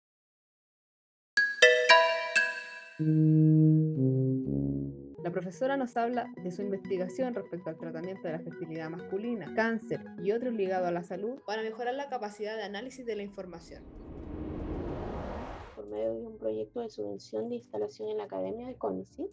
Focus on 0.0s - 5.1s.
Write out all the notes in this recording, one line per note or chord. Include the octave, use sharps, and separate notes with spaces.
G#6
B4 D#5 A6 B6 E7
E5 B5 G6 G#6 A#6 D7
G6 G#6 E7
D#3
C3
C#2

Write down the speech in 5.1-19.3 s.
La profesora nos habla de su investigación respecto al tratamiento de la fertilidad masculina, cáncer y otros ligados a la salud para mejorar la capacidad de análisis de la información medio de un proyecto de subvención de instalación en la Academia de CONICET.